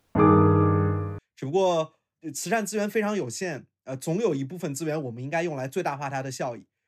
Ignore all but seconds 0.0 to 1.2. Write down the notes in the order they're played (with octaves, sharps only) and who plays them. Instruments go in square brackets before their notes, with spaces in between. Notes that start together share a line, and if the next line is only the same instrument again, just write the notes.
[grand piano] G2 D#3 G#4 D6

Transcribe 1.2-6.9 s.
只不过慈善资源非常有限，呃，总有一部分资源我们应该用来最大化它的效益，